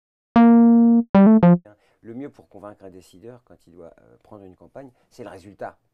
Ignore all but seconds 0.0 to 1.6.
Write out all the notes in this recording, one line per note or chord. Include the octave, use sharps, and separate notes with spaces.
A#3
G3
A3
F3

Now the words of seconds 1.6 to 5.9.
Hein. le mieux pour convaincre un décideur quand il doit prendre une campagne, c'est le résultat.